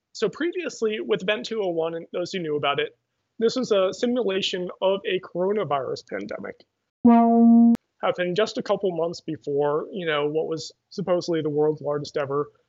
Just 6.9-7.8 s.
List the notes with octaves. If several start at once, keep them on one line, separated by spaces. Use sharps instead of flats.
A#3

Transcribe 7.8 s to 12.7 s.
happened just a couple months before you know what was supposedly the world's largest ever